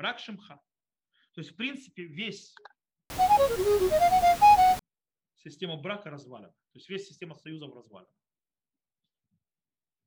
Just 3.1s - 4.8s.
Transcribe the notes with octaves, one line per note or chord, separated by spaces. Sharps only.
F#5
G#5
C#5
A#4
F#4
G#4
F#4
D#5
F5
F#5
F5
G#5
F#5